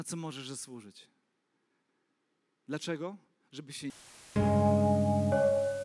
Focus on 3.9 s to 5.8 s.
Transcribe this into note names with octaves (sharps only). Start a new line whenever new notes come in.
G2 C#3 G#3 D#5 G#5
C#5